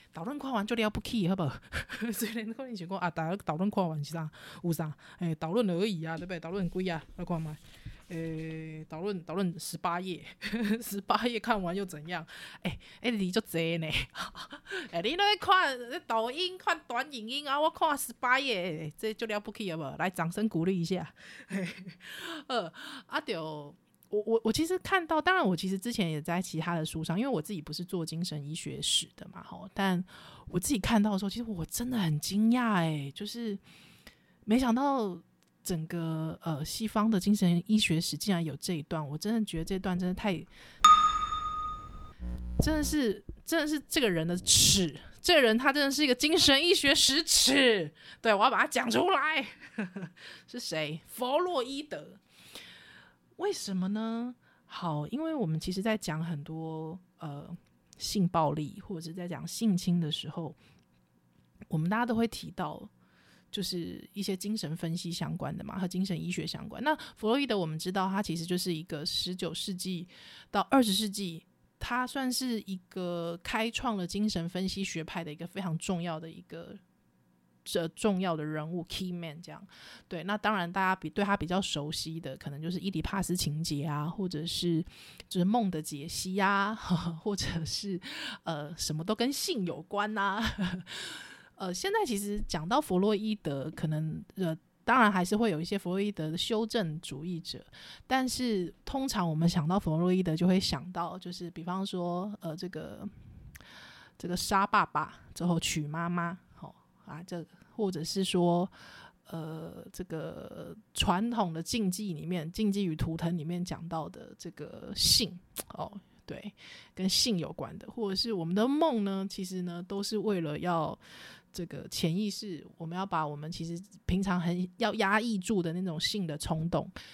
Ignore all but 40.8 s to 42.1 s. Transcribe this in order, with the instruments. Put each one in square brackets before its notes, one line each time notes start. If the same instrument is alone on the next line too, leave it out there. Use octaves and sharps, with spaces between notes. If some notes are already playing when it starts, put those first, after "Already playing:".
[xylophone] D#6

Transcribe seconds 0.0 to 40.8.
导论看完就了不起，好不？虽然可能想讲啊，逐个导论看完是啥？有啥？诶、欸，导论而已啊，对不对？导论贵啊，来看嘛。诶、欸，导论导论十八页，十八页看完又怎样？诶、欸， 诶，你就贼呢？诶、欸，你那看抖音看短影音啊？我看十八页，这就了不起了不？来，掌声鼓励一下。呃，阿丢，我我我其实看到，当然我其实之前也在其他的书上，因为我自己不是做精神医学史的嘛，吼，但我自己看到的时候，其实我真的很惊讶，诶，就是没想到。整个呃西方的精神医学史竟然有这一段，我真的觉得这段真的太，